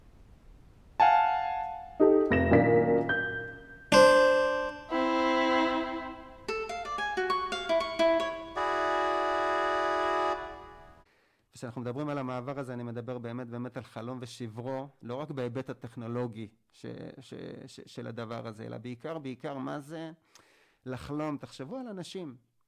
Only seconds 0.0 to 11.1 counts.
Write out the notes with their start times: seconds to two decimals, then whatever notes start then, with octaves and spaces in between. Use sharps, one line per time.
1.00 F5 F#5 G#5 A5
2.00 D#4 G4 A4
2.30 F1 A#6 E7
2.51 F#2 A#2 D#3 D4 B6
3.09 G6
3.92 D4 C5
4.90 C4 E4
6.48 A4
6.69 F5
6.85 D5
6.98 G#5
7.17 F#4
7.30 C#6
7.52 F5
7.69 E4
7.80 C#6
7.99 E4
8.20 C#5
8.56 E4 F#4 G#4 D5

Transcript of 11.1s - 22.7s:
וכשאנחנו מדברים על המעבר הזה, אני מדבר באמת באמת על חלום ושברו, לא רק בהיבט הטכנולוגי ש, ש, ש, של הדבר הזה, אלא בעיקר, בעיקר מה זה לחלום. תחשבו על אנשים,